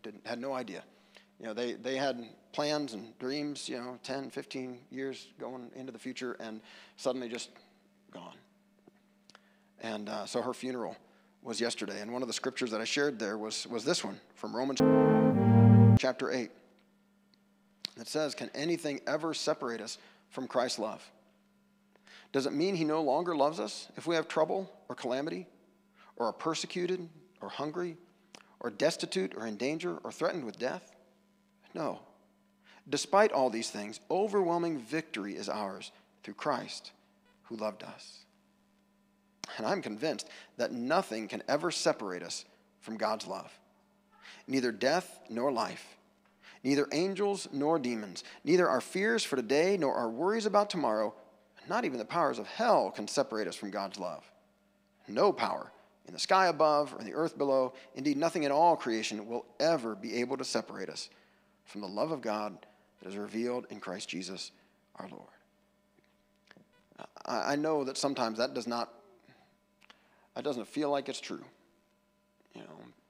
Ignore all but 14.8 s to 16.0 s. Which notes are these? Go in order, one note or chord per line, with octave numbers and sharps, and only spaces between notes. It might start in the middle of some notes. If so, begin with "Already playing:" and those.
Already playing: D#3 A3 C4
A2 G3 A#3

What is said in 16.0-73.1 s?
chapter 8. It says, Can anything ever separate us from Christ's love? Does it mean he no longer loves us if we have trouble or calamity, or are persecuted, or hungry, or destitute, or in danger, or threatened with death? No. Despite all these things, overwhelming victory is ours through Christ who loved us. And I'm convinced that nothing can ever separate us from God's love. Neither death nor life, neither angels nor demons, neither our fears for today nor our worries about tomorrow, not even the powers of hell can separate us from God's love. No power in the sky above or in the earth below, indeed, nothing in all creation will ever be able to separate us from the love of God that is revealed in Christ Jesus our Lord. I know that sometimes that does not, that doesn't feel like it's true. You know,